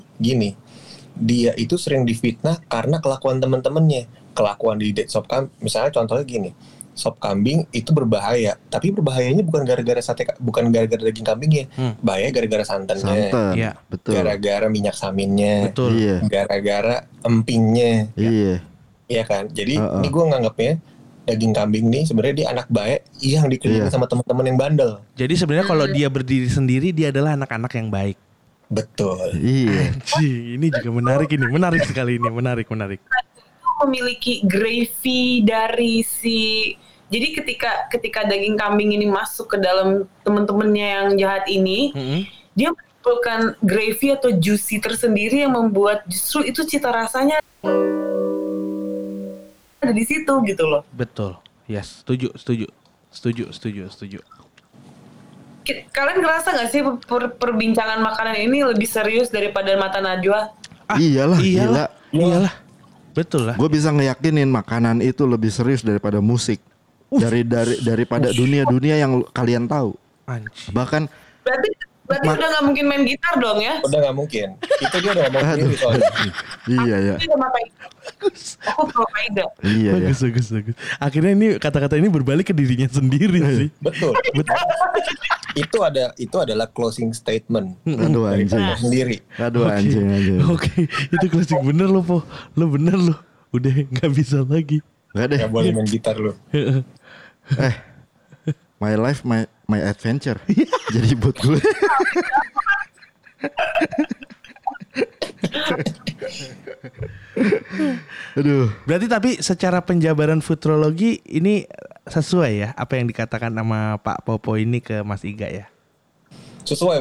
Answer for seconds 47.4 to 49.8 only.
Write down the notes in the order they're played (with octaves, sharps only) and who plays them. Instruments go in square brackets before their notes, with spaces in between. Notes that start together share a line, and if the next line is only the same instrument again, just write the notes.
[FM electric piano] G3 D#4 B4 C#5 D5